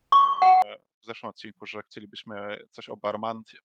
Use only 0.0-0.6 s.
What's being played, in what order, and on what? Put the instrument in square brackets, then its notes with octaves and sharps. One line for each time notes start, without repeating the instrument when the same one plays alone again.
[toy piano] C#6
F#5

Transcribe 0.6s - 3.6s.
w zeszłym odcinku, że chcielibyśmy coś o barman,